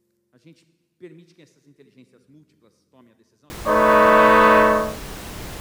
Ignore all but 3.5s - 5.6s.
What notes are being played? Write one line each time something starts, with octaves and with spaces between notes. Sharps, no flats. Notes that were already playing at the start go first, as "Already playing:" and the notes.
A3 D#4 B4 C#5 D#5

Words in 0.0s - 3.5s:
a gente permite que essas inteligências múltiplas tomem a decisão.